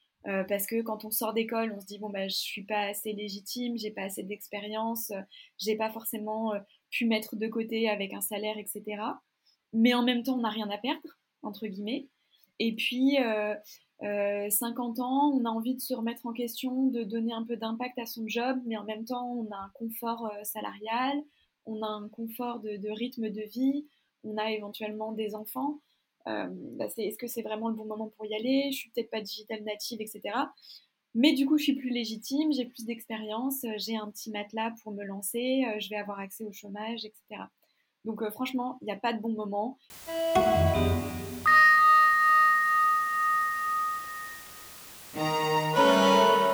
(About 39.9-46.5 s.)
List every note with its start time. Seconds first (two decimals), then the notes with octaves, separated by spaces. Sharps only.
40.07 E4
40.36 A3 F#4
40.54 F2 D#3 F3 D#5
40.74 F#1 F2 G#3 B3 D4 G4 D5
41.46 D#6 A#6
45.16 D#3 A#5
45.75 G3 A3 C#4 A#4 B4 B5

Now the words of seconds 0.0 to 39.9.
Euh, parce que quand on sort d'école, on se dit bon bah je suis pas assez légitime, j'ai pas assez d'expérience, euh, j'ai pas forcément euh, pu mettre de côté avec un salaire, etc. Mais en même temps, on n'a rien à perdre entre guillemets. Et puis 50 ans, on a envie de se remettre en question, de donner un peu d'impact à son job, mais en même temps, on a un confort salarial, on a un confort de, rythme de vie, on a éventuellement des enfants. Euh, bah, est-ce que c'est vraiment le bon moment pour y aller? Je suis peut-être pas digital native, etc. Mais du coup, je suis plus légitime, j'ai plus d'expérience, euh, j'ai un petit matelas pour me lancer, euh, je vais avoir accès au chômage, etc. Donc franchement, il n'y a pas de bon moment.